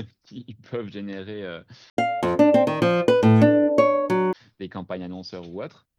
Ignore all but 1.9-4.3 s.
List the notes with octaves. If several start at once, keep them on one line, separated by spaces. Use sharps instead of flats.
F5
F2
D4
C4
D#3
F3
B4
A2
D4
C#5
F#3